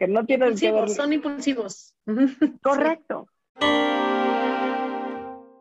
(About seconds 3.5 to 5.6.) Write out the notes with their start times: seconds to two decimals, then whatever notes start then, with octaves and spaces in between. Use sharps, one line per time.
3.61 A#3 C4 D4 G4 A#4 B5 C#6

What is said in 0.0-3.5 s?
que no tienen que ver... Son impulsivos. Correcto.